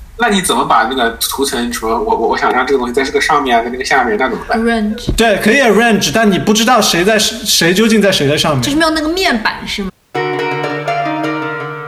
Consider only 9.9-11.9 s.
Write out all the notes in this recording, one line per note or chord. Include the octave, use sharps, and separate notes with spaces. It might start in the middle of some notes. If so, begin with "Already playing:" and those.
D3 F#4 A#4
D3
F#4 A#4
D3
A#4 D5
D3
D3 D5 F5
D#4
D3 A#4 D5
D3
D3